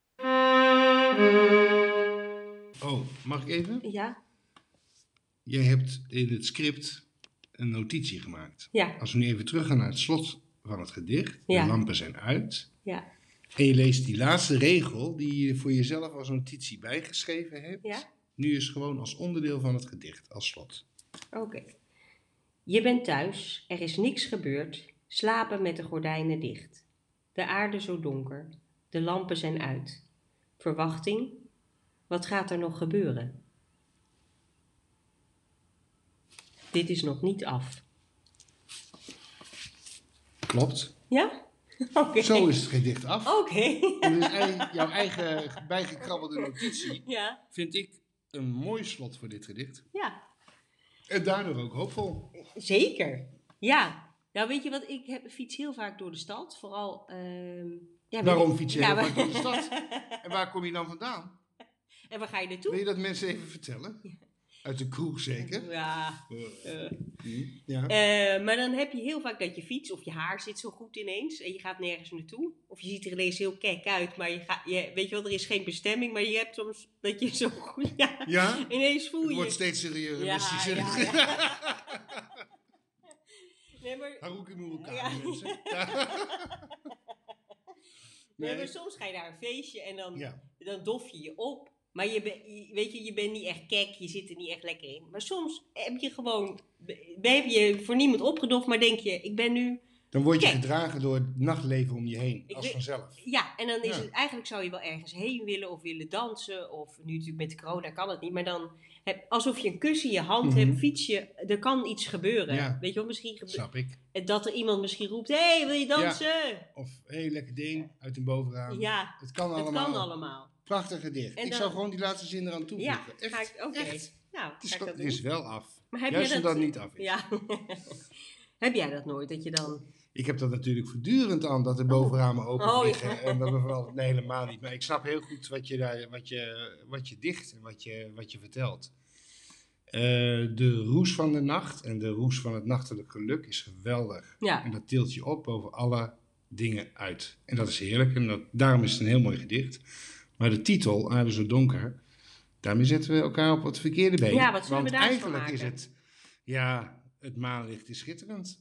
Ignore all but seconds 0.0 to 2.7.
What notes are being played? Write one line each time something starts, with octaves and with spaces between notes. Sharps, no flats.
C4
G#3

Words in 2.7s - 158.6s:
Oh, mag ik even? Ja? Jij hebt in het script een notitie gemaakt. Ja, Als we nu even teruggaan naar het slot van het gedicht. Ja. De lampen zijn uit. ja, En je leest die laatste regel die je voor jezelf als notitie bijgeschreven hebt. ja. Nu is gewoon als onderdeel van het gedicht, als slot. Oké. Je bent thuis, er is niks gebeurd. Slapen met de gordijnen dicht. De aarde zo donker. De lampen zijn uit. Verwachting? Wat gaat er nog gebeuren? Dit is nog niet af. Klopt. Ja? Oké. Zo is het gedicht af. Oké. En dus jouw eigen bijgekrabbelde notitie Ja. vind ik een mooi slot voor dit gedicht. Ja. En daardoor ook hoopvol. Zeker. Ja. Nou, weet je wat? Ik heb, fiets heel vaak door de stad. Vooral. ehm, ja, weet Waarom fiets je ja, heel maar- vaak door de stad? En waar kom je dan vandaan? En waar ga je naartoe? Wil je dat mensen even vertellen? Uit de kroeg zeker? Ja. Eh, eh. ja. Eh, maar dan heb je heel vaak dat je fiets of je haar zit zo goed ineens en je gaat nergens naartoe. Of je ziet er ineens heel kek uit, maar je gaat, je, weet je wel, er is geen bestemming, maar je hebt soms dat je zo goed, ja, ja? ineens voel Het je. wordt steeds serieuzer. ja, ja, ja. Nee, maar, Haruki Murakami, Ja. mensen. nee, Nee. maar soms ga je naar een feestje en dan, Ja. dan dof je je op. Maar je, ben- je- weet je, je bent niet echt kek, je zit er niet echt lekker in. Maar soms heb je gewoon, heb je voor niemand opgedoft, maar denk je, ik ben nu Dan word je gedragen door het nachtleven om je heen. Ik als vanzelf. Ja, en dan is Ja. het eigenlijk zou je wel ergens heen willen of willen dansen. Of nu natuurlijk met corona kan het niet. Maar dan heb, alsof je een kus in je hand Mhm. hebt, fiets je. Er kan iets gebeuren. Ja. Weet je wel, misschien Snap ik. dat er iemand misschien roept: Hé, hey, wil je dansen? Of hé, hey, lekker ding uit een bovenraam. Ja, Het kan het allemaal. kan allemaal. Prachtig gedicht. En ik zou gewoon die laatste zin eraan toevoegen. Ja, echt. ga ik, echt. Nou, Het is, het is wel af. Maar heb Juist jij dat, het niet af is. Ja. heb jij dat nooit? Dat je dan. Ik heb dat natuurlijk voortdurend aan dat de bovenramen open Oh, ja. liggen. En dat bevalt nee, helemaal niet. Maar ik snap heel goed wat je, daar, wat je, wat je dicht en wat je, wat je vertelt. Eh, de roes van de nacht en de roes van het nachtelijk geluk is geweldig. Ja. En dat tilt je op boven alle dingen uit. En dat is heerlijk. En dat, daarom is het een heel mooi gedicht. Maar de titel, Aarde zo donker, daarmee zetten we elkaar op het verkeerde been. Ja, wat zullen Want we daarvan eigenlijk maken? is het, ja, het maanlicht is schitterend.